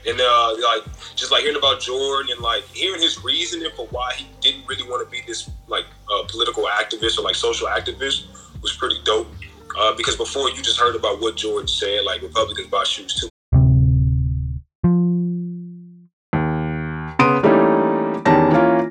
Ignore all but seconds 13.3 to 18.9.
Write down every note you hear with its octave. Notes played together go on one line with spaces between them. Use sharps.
D1 C3
F3
D#2
C#3 B3 C6 D#6 D7 D#7
E3 G3 A3 A#3 C#4 D#4
E2 D#3 G3 C#4 A5 A#6
E3 A#3 C#4 F4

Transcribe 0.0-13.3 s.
And uh, like, just like hearing about Jordan and like hearing his reasoning for why he didn't really want to be this like uh, political activist or like social activist was pretty dope. Uh, because before you just heard about what Jordan said, like Republicans buy shoes too,